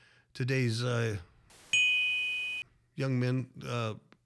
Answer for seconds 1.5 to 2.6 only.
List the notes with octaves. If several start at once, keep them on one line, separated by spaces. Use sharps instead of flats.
D#7 F#7 G7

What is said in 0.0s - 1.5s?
today's uh,